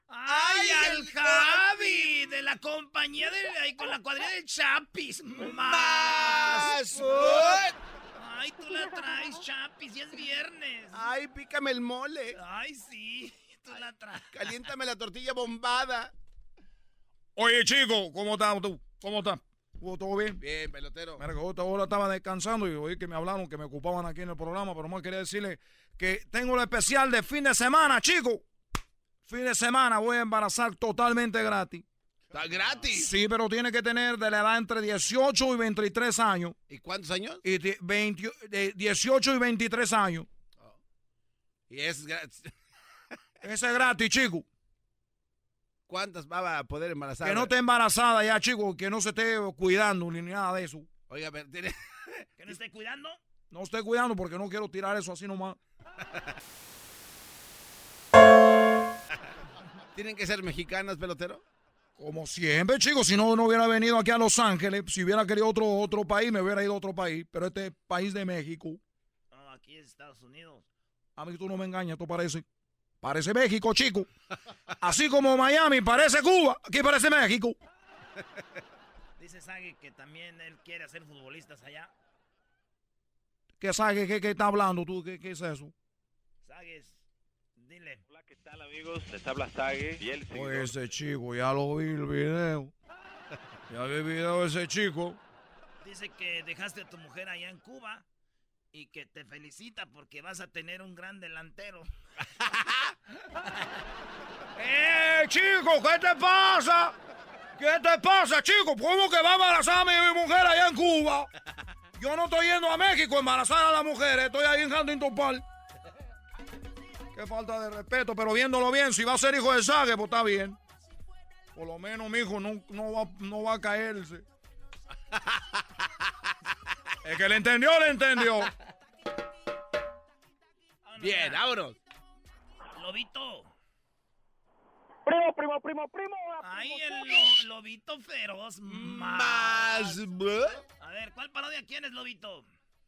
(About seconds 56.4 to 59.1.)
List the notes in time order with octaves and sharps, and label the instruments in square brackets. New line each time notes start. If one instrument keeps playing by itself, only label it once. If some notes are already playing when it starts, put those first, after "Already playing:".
[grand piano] A3 C5 C#5 F5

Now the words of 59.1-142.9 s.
¿Tienen que ser mexicanas, pelotero? Como siempre, chicos, si no, no hubiera venido aquí a Los Ángeles, si hubiera querido otro, otro país, me hubiera ido a otro país, pero este es país de México. No, aquí es Estados Unidos. A mí tú no me engañas, esto parece. Parece México, chico. Así como Miami parece Cuba, aquí parece México. Dice Sage que también él quiere hacer futbolistas allá. ¿Qué Sage? ¿Qué, qué está hablando tú? ¿Qué, qué es eso? Sagues, dile. Hola, ¿qué tal amigos? Les habla Sage y él Pues ese chico, ya lo vi el video. Ya vi el video de ese chico. Dice que dejaste a tu mujer allá en Cuba y que te felicita porque vas a tener un gran delantero. ¡Eh, chico! ¿Qué te pasa? ¿Qué te pasa, chico? ¿Cómo que va a embarazar a mi mujer allá en Cuba? Yo no estoy yendo a México a embarazar a la mujer, estoy ahí en Huntington Park. Qué falta de respeto, pero viéndolo bien, si va a ser hijo de Sague, pues está bien. Por lo menos mi hijo no, no, va, no va a caerse. El que le entendió, le entendió. Bien, vámonos. Lobito. Primo, primo, primo, primo. Ahí el lo- lobito feroz. Más. A ver, ¿cuál parodia quieres, lobito?